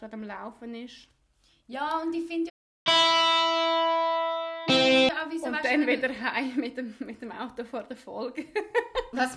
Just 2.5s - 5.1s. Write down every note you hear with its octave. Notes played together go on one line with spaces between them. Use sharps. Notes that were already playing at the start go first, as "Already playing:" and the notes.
E4
C4